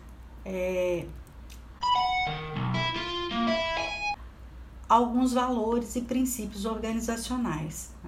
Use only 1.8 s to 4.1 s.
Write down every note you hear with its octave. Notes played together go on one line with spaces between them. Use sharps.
B5
F#5
D#3
B1
E4
F4
A#3
E4
G#5